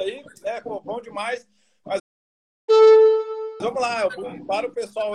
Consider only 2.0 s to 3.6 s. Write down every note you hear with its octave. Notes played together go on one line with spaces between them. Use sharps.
A4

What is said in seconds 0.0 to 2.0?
aí, né? Bom demais. Mas